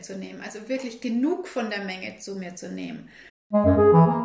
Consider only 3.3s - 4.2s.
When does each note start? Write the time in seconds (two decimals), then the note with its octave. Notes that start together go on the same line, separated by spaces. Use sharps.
3.53 G#3
3.65 F#2
3.78 G#4
3.93 E3
4.07 A#3